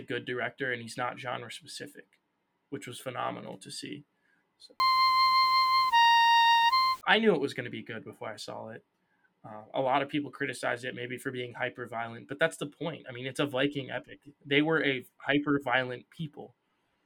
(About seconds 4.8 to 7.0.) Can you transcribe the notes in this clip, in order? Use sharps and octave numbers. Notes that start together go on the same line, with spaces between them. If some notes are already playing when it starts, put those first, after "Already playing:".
Already playing: C6
A#5
C6